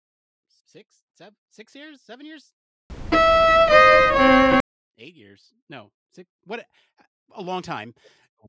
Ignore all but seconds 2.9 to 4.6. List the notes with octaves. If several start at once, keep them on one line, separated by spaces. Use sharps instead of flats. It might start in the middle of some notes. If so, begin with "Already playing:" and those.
E5
C5 D#5
C4 C#5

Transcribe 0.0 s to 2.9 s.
six, seven, six years, seven years,